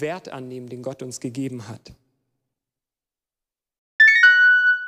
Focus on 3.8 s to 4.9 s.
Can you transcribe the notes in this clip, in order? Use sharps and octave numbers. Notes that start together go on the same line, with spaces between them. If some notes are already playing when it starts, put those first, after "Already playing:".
A6
C#7
A#6
F#6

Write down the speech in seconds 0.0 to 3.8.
Wert annehmen, den Gott uns gegeben hat.